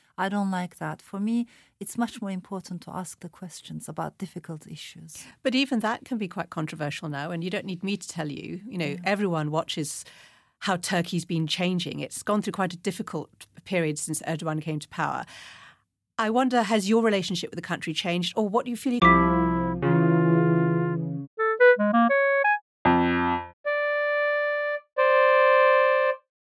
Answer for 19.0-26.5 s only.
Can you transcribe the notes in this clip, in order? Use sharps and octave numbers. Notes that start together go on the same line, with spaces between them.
C2 F3 E4 D6 B6
C#3 E3 F4
A4
B4
G#3
A#3
C#5
G#5
F2
D5
C5 D5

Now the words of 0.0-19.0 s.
I don't like that. For me, it's much more important to ask the questions about difficult issues. But even that can be quite controversial now, and you don't need me to tell you. You know, yeah. everyone watches how Turkey's been changing. It's gone through quite a difficult period since Erdogan came to power. I wonder, has your relationship with the country changed, or what do you feel you